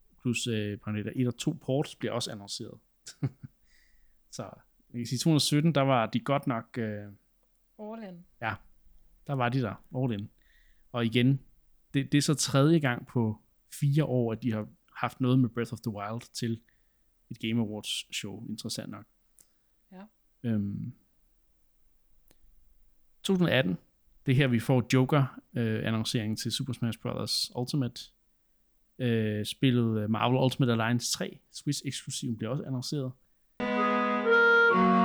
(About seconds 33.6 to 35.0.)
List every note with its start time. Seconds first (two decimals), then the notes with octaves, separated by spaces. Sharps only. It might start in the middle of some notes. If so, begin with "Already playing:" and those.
Already playing: G#3 B3
33.77 G#4
34.24 A#4
34.70 F#3 A#3 F#4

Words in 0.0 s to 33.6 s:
plus øh, Bayonetta 1 og 2 ports bliver også annonceret. så jeg kan sige, 2017, der var de godt nok... Øh, all in. Ja, der var de der, all in. Og igen, det, det er så tredje gang på fire år, at de har haft noget med Breath of the Wild til et Game Awards show, interessant nok. Ja. Øhm, 2018, det er her, vi får Joker-annonceringen øh, til Super Smash Bros. Ultimate. Øh, spillet øh, Marvel Ultimate Alliance 3, Switch eksklusiv, bliver også annonceret.